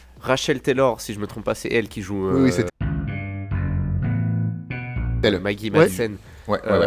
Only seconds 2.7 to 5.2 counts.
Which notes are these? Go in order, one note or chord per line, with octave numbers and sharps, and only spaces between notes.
G#1 C#2
G2
F#1 F2
A2 E3 B3
B2
A#1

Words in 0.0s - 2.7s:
Rachel Taylor, si je me trompe pas, c'est elle qui joue Oui, oui, euh, c'est